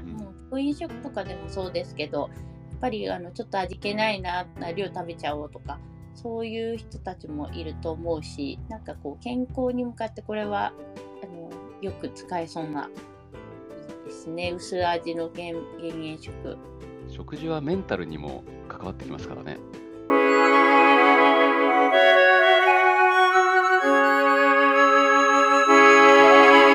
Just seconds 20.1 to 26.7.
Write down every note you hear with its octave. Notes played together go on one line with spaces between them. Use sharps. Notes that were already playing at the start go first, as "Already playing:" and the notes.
Already playing: C#4 E4 G#4 B4
F#6
E6
C#6
G#5
F#5
E5
F#5
F#4 C#5 E5
C#5
E5
F#5
G#5
F#5
G#5
C#6
E6
F#6
E6
F#6
C#4 G#4 C#5 G#6
F#6
F#6
E6
C#4 E4 G#4 C#5
E5
F#5
G#5
B5